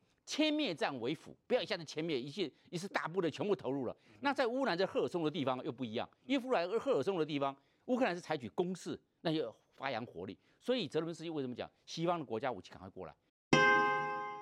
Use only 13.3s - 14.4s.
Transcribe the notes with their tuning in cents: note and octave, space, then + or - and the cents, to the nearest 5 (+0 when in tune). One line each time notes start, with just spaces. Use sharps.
G#4 -5 C5 +0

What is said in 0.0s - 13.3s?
歼灭战为辅。不要一下子歼灭，一切一次大部队全部投入了。那在乌克兰在赫尔松的地方又不一样，因为乌兰赫尔松的地方，乌克兰是采取攻势，那就发扬火力。所以泽伦斯基为什么讲西方的国家武器赶快过来？